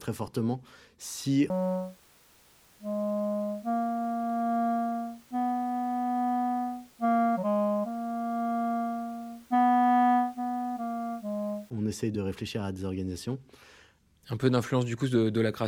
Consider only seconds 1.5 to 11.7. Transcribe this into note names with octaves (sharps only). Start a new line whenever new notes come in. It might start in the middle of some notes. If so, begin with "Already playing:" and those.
Already playing: F#3
G#3
A#3
B3
A#3
F#3
G#3
A#3
B3
B3
A#3
G#3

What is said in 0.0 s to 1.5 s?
très fortement si